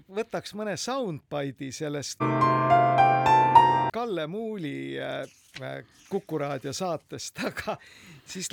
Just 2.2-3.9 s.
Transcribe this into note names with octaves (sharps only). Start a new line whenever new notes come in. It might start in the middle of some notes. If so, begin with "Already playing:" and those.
Already playing: C3 D#3 A3 D6
C6
F5
G5
A5
A#5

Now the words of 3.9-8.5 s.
Kalle Muuli äh, äh, Kuku raadio saatest, aga siis